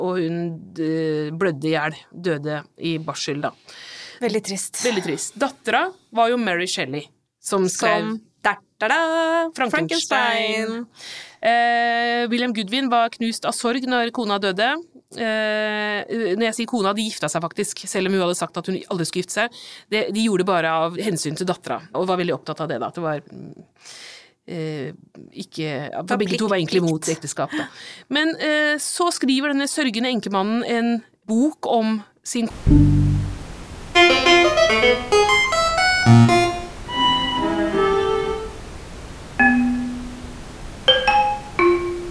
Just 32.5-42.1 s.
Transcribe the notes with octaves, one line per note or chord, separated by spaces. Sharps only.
G1 D4
F4
C4
F4
D#5
E5
A3
B3
G#4
C6
E5
F#5
A#2
F4
C4 B5
G#3 E4
G4 A4
B3
C5
G#5
F4